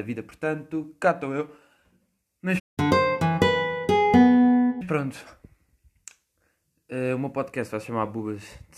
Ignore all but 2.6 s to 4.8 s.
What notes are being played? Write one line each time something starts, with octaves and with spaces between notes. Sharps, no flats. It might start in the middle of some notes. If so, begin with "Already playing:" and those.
D3
C5
E3
B4
G#4
B3